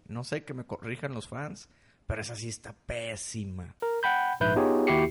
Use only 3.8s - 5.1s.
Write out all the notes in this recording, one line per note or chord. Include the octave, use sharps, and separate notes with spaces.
A#4
F#5 G5 B5 G6
A#1 G#2 B4 E5 G6
B3 D#4 F4 G4 G#4 C#5
D#2 E4 F#4 G4 C7 C#7